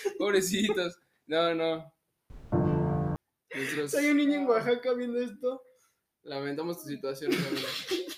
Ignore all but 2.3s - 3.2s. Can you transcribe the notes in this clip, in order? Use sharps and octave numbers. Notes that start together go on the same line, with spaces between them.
G1 F2 D3 F3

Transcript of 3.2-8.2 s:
Nuestros- hay un niño en Oaxaca viendo esto, Lamentamos tu situación,